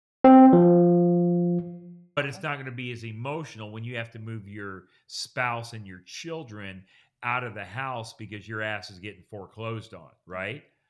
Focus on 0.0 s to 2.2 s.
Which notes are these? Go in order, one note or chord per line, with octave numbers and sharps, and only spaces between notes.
C4
F3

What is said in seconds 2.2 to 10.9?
but it's not going to be as emotional when you have to move your spouse and your children out of the house because your ass is getting foreclosed on, right?